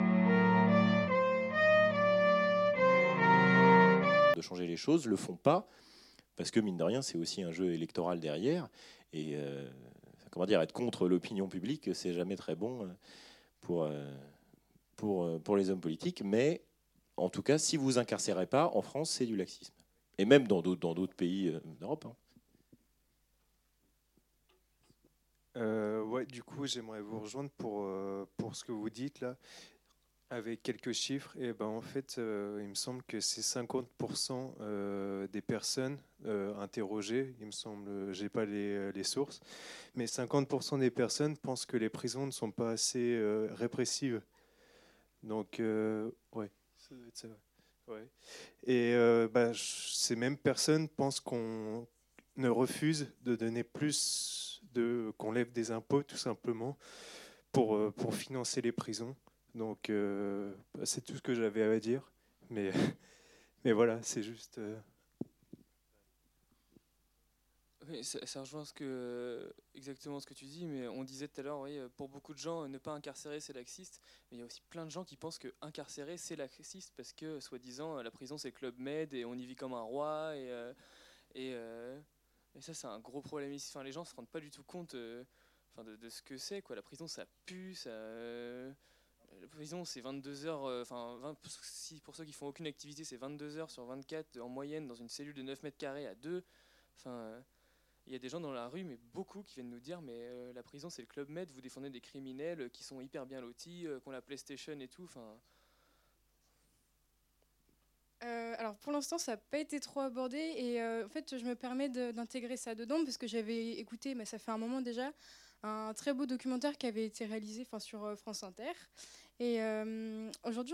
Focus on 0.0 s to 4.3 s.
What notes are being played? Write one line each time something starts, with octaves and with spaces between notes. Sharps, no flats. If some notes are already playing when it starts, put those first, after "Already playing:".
Already playing: A2 F#3
A#4
D5
A2 F#3 C5
D#5
D5
C3 D#3 F#3 C5
A#4
D5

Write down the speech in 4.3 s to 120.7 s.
de changer les choses, le font pas, parce que mine de rien, c'est aussi un jeu électoral derrière. Et euh, comment dire, être contre l'opinion publique, c'est jamais très bon euh, pour, euh, pour, pour les hommes politiques. Mais en tout cas, si vous incarcérez pas, en France, c'est du laxisme. Et même dans d'autres pays d'Europe. Hein. Euh, ouais, du coup, j'aimerais vous rejoindre pour, euh, pour ce que vous dites là, avec quelques chiffres. Et ben, en fait, euh, il me semble que c'est 50% des personnes interrogées, il me semble, j'ai pas les, les, sources, mais 50% des personnes pensent que les prisons ne sont pas assez répressives. Donc, ouais. Ouais. Et ben, ces mêmes personnes pensent qu'on ne refuse de donner plus qu'on lève des impôts tout simplement pour, euh, pour financer les prisons. Donc euh, c'est tout ce que j'avais à dire. Mais, mais voilà, c'est juste... Euh, oui, ça, rejoint ce que, exactement ce que tu dis, mais on disait tout à l'heure, oui, pour beaucoup de gens, ne pas incarcérer, c'est laxiste. Mais il y a aussi plein de gens qui pensent que incarcérer, c'est laxiste, parce que, soi-disant, la prison, c'est Club Med, et on y vit comme un roi, et, et, et ça, c'est un gros problème ici. Enfin, les gens se rendent pas du tout compte euh, de, ce que c'est. La prison, ça pue. Ça, euh, la prison, c'est 22 heures. Euh, enfin, si, pour ceux qui font aucune activité, c'est 22 heures sur 24 en moyenne dans une cellule de 9 mètres carrés à 2. Enfin, il y a des gens dans la rue, mais beaucoup, qui viennent nous dire Mais la prison, c'est le club med, vous défendez des criminels qui sont hyper bien lotis, qui ont la PlayStation et tout. Enfin. Euh, alors pour l'instant, ça n'a pas été trop abordé et euh, en fait, je me permets d'intégrer ça dedans parce que j'avais écouté, mais ça fait un moment déjà, un très beau documentaire qui avait été réalisé sur euh, France Inter. Et aujourd'hui,